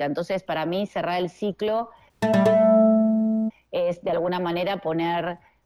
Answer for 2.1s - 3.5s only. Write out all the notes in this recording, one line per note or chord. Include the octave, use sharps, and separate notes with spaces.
A3
G3
A3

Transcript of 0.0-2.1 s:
Entonces, para mí cerrar el ciclo